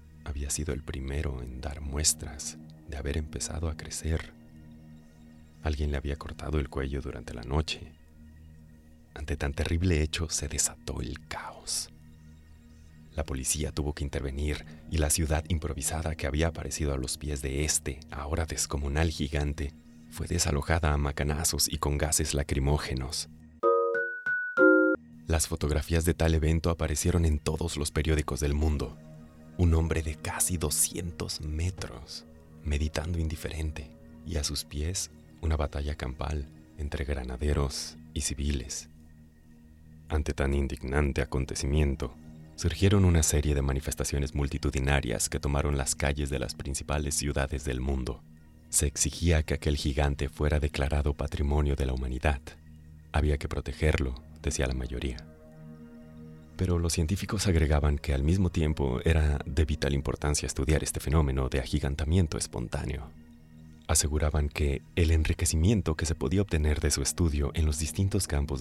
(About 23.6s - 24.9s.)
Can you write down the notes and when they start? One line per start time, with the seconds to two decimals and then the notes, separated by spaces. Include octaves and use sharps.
23.63 F4 A#4 C#5 D#6
23.95 F#6
24.26 F#6
24.57 D#4 F#4 C5 F6